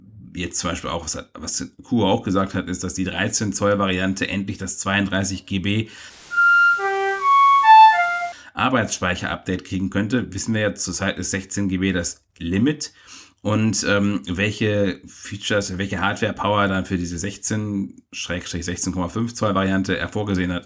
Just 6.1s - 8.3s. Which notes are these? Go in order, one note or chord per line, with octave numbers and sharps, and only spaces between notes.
F6
G4
C#6
A5
F5